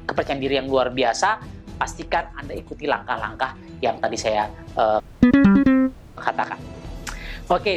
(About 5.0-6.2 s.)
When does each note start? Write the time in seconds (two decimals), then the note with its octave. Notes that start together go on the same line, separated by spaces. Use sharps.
5.23 B3
5.33 C#4
5.44 G3
5.55 C#4
5.66 C4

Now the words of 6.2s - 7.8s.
katakan. Oke,